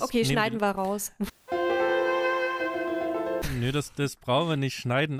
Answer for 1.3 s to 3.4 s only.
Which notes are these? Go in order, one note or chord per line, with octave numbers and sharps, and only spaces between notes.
F4 C5
G4
A4
B4
E4
F4
E4
F4
A4
C5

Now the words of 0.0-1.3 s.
Okay, schneiden wir raus.